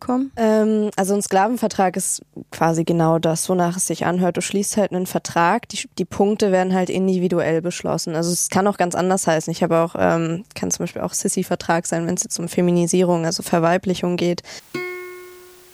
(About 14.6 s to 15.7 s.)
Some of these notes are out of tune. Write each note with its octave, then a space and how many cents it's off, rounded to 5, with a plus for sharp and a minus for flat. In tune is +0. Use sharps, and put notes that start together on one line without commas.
F#4 -40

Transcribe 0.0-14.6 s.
kommen? Ähm, also ein Sklavenvertrag ist quasi genau das, wonach es sich anhört. Du schließt halt einen Vertrag, die, die Punkte werden halt individuell beschlossen. Also es kann auch ganz anders heißen. Ich habe auch, ähm, kann zum Beispiel auch Sissy-Vertrag sein, wenn es jetzt um Feminisierung, also Verweiblichung geht.